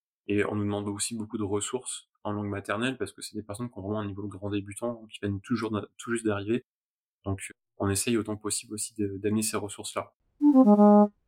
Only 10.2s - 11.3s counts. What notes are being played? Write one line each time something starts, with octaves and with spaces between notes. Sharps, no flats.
D4
C4
G#3
G#3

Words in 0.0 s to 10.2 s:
Et on nous demande aussi beaucoup de ressources en langue maternelle parce que c'est des personnes qui ont vraiment un niveau de grand débutant, qui viennent toujours tout juste d'arriver. Donc on essaye autant que possible aussi d'amener ces ressources-là.